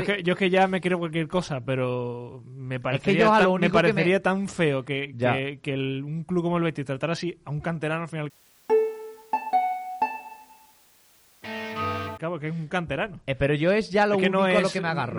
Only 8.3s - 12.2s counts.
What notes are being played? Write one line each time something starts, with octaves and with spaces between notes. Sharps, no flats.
A4
A5
F#5
A5
G#2 A3 D#4
G2 D#3 G4 D#6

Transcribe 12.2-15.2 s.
cabo, que es un canterano. Eh, pero yo es ya lo único a lo que me agarro.